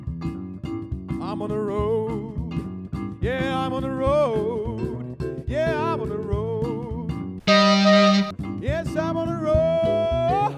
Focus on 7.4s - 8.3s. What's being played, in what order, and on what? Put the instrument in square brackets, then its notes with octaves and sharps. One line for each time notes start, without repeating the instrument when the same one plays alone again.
[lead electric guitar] G3 [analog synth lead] D#5
[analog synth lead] D#5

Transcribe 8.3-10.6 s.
Yes, I'm on the road